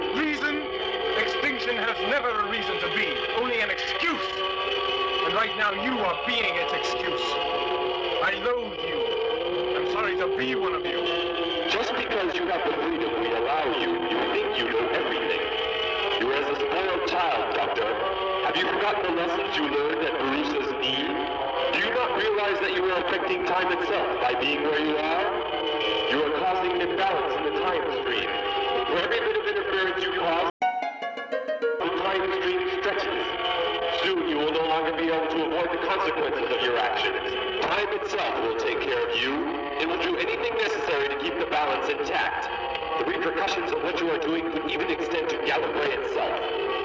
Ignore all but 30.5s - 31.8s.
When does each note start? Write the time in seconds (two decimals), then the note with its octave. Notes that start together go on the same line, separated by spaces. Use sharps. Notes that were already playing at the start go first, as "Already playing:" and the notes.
30.62 F#5 A#5
30.82 F5 G#5
31.02 C#5 F5
31.17 C#5 F5
31.32 C5 D#5
31.48 C5 D#5
31.62 A#4 C#5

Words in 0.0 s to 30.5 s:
Reason? Extinction has never a reason to be, only an excuse. And right now you are being its excuse. I loathe you. I'm sorry to be one of you. Just because you have the freedom we allow you, you think you know everything. You're as a spoiled child, Doctor. Have you forgotten the lessons you learned at Borusa's knee? Do you not realize that you are affecting time itself by being where you are? You are causing an imbalance in the time stream. For every bit of interference you cause,